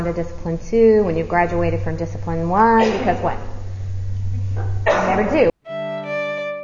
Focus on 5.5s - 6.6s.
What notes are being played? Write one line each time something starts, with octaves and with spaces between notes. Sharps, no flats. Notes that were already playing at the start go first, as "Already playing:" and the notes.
D3 G3 D4 E5
D5